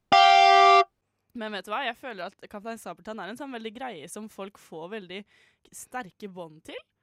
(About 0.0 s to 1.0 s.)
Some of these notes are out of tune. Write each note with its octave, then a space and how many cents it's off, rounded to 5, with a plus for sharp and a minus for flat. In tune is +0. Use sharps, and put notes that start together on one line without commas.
G4 +0 F5 +0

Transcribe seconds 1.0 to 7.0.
Men vet du hva, jeg føler at Kaptein Sabeltann er en sånn veldig greie som folk får veldig sterke bånd til.